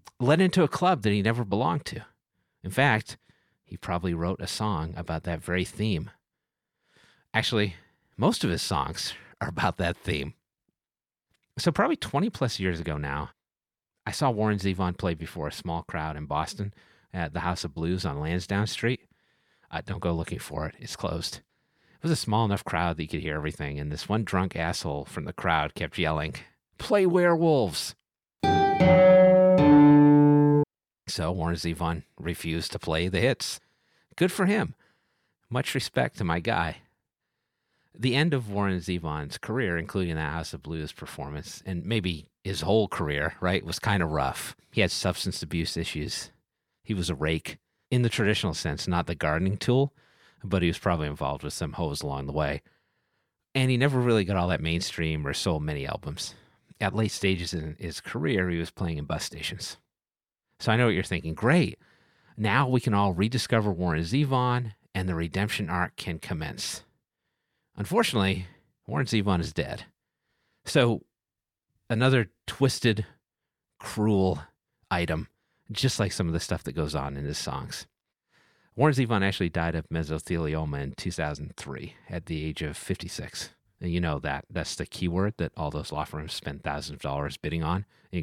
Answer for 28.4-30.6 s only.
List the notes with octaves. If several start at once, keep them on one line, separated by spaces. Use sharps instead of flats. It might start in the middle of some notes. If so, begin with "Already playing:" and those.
G4
F#3
D3